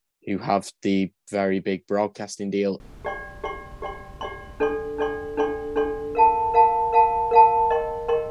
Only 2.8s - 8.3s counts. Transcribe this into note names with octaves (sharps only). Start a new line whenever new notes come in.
G4 D5 G5 C6
G4 D5 G5 C6
G4 D5 G5 C6
G4 D5 G5 C6
D4 A4 D5 G5 C6
D4 A4 D5 G5 C6
D4 A4 D5 G5 C6
D4 A4 D5 G5 C6
A#4 F5 A5
A#4 F5 A5
A#4 F5 A5
A#4 F5 A5
A#4 D#5 G5 C6
A#4 D#5 G5 C6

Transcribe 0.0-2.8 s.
who have the very big broadcasting deal.